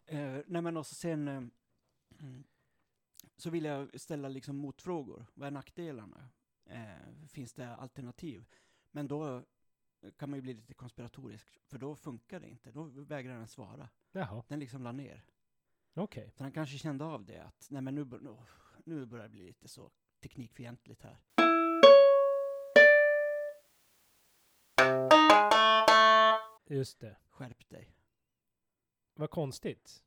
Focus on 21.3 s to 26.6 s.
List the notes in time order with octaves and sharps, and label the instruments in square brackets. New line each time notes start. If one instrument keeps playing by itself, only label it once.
[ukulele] E4
C#5
D5
[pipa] C3
D#4
G#3
A3
A3